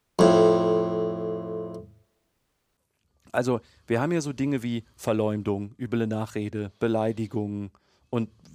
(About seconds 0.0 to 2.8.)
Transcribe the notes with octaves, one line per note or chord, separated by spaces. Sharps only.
F2 A2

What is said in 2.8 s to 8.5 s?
Also, wir haben ja so Dinge wie Verleumdung, üble Nachrede, Beleidigung und